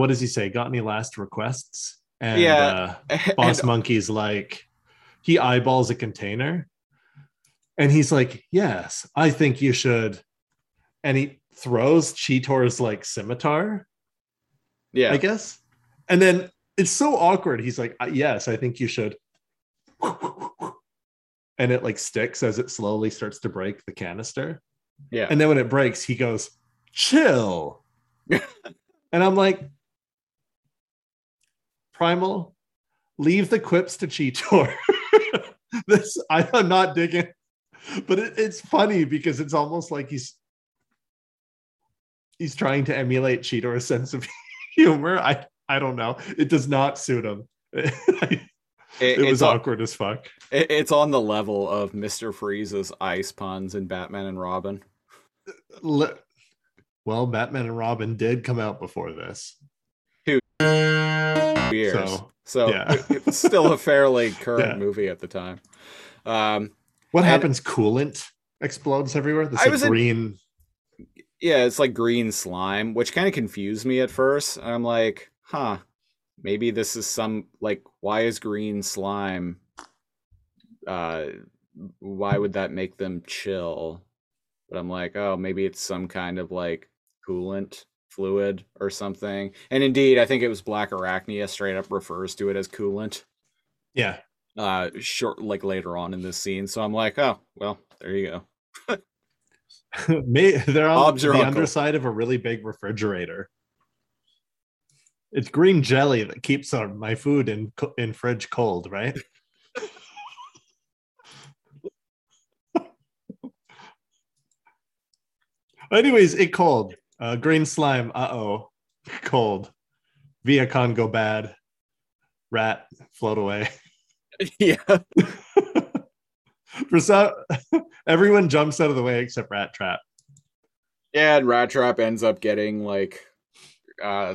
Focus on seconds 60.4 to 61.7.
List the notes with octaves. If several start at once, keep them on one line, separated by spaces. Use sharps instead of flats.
D#3
D#4
B1